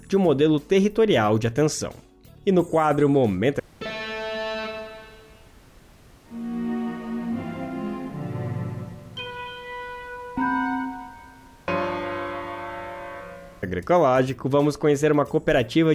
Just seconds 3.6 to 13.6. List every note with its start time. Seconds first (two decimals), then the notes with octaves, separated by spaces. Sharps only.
3.82 A4 E5
6.29 F3 A#3 D#4 F#4
7.32 G2 E3 C4 F4 F5
7.70 G#3 C4 F4
8.11 G#2 B2 D3 F3 F#3
9.17 B4 D#7 G7
10.37 C4 F#5 A#5 B5 G6
11.68 G2 F3 C#5 C6 D#7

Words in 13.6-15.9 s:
Agroecológico, vamos conhecer uma cooperativa